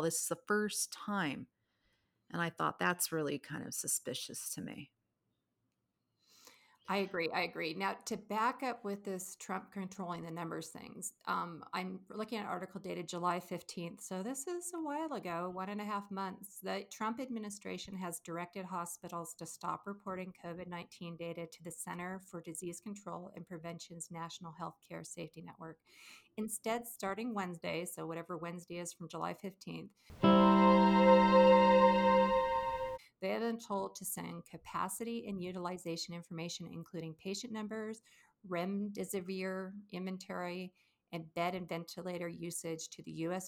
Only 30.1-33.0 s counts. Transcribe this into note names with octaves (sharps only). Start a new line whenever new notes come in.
G3 E4 C5 A#5